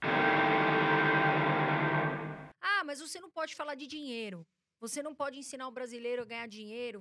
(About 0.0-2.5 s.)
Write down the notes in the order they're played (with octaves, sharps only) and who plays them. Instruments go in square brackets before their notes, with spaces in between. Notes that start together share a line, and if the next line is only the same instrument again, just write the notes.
[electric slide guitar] D3 D#3 G3 C4 D#4 E4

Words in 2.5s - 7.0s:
Ah, mas você não pode falar de dinheiro. Você não pode ensinar o brasileiro a ganhar dinheiro.